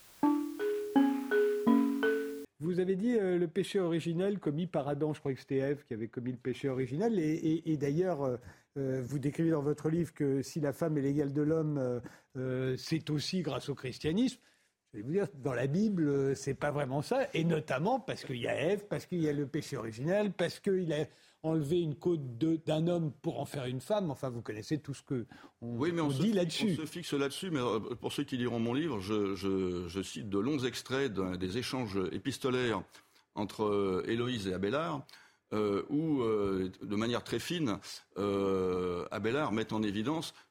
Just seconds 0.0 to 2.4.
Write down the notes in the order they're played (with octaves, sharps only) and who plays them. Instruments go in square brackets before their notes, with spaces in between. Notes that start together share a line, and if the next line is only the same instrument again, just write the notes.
[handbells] D4 [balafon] E4
[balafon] G#4
[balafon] B3 [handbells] C#4
[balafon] G#4
[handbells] A#3 [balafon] C#4
[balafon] A4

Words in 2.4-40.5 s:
Vous avez dit euh, le péché originel commis par Adam, je crois que c'était Ève qui avait commis le péché originel. Et, d'ailleurs, vous décrivez dans votre livre que si la femme est l'égale de l'homme, c'est aussi grâce au christianisme. Je vais vous dire, dans la Bible, euh, c'est pas vraiment ça, et notamment parce qu'il y a Ève, parce qu'il y a le péché originel, parce qu'il a enlevé une côte d'un homme pour en faire une femme. Enfin, vous connaissez tout ce que on, oui, mais on, dit là-dessus. On se fixe là-dessus, mais euh, pour ceux qui liront mon livre, je, cite de longs extraits des échanges épistolaires entre euh, Héloïse et Abélard. où, de manière très fine, Abélard met en évidence